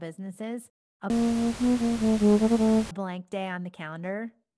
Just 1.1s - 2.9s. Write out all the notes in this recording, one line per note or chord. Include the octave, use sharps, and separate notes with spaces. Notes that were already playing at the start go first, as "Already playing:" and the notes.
Already playing: A#3
B3
A#3
A3
G#3
A3
A#3
A3